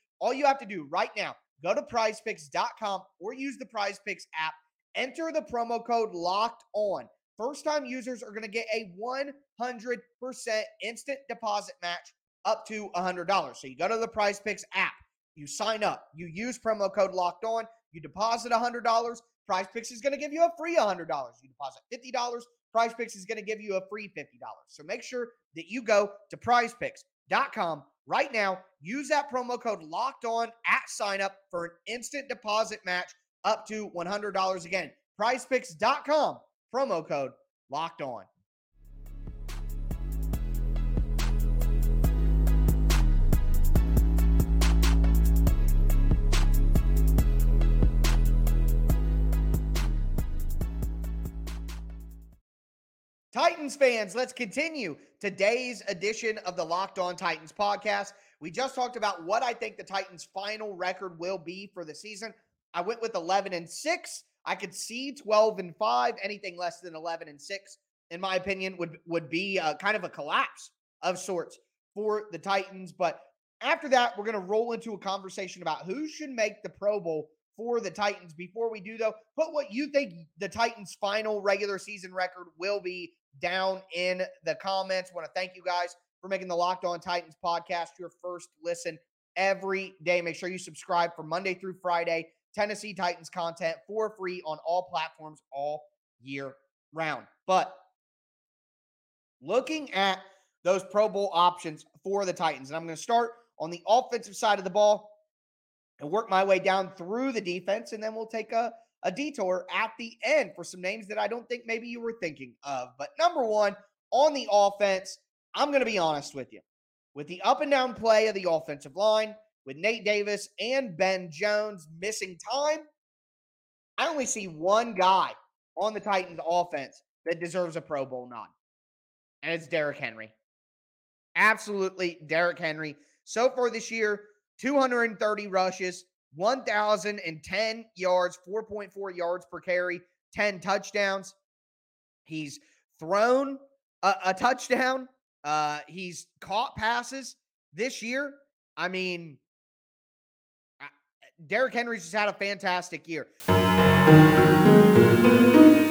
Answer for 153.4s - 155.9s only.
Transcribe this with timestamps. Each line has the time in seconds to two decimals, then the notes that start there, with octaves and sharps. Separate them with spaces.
153.48 F#2
153.77 F#1
154.07 D#3
154.37 F#3
154.65 G#3
154.95 A#2
155.24 B3
155.54 D#4